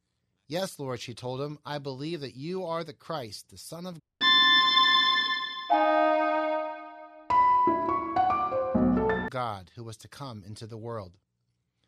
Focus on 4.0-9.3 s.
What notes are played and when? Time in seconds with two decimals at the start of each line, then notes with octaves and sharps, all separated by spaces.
4.21 C6 A6
5.70 D#4 F5 G#5
7.30 B5
7.67 E4
7.89 C#6
8.16 F#5
8.30 D6
8.51 C5
8.75 B1
8.97 A4
9.09 A6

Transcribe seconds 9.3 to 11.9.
God, who was to come into the world.